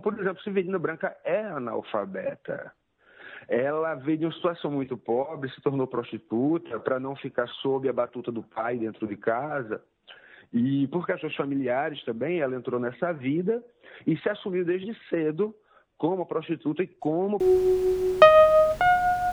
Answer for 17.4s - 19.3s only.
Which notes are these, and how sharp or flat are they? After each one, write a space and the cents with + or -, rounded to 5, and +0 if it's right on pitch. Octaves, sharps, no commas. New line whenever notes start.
F#4 +0
D#5 +5
F#5 -45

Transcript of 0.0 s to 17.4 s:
por exemplo, Severina Branca é analfabeta. Ela veio de uma situação muito pobre, se tornou prostituta para não ficar sob a batuta do pai dentro de casa. E por questões familiares também, ela entrou nessa vida e se assumiu desde cedo como prostituta e como